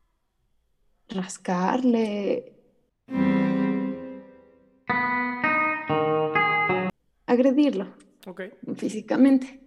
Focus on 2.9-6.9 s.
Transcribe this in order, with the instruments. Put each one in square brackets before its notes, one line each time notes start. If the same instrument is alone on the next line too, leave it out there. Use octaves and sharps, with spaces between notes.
[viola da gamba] E2 G3 C4
[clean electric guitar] B3
D#4
D#3
G#4
F#3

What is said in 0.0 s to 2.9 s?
rascarle,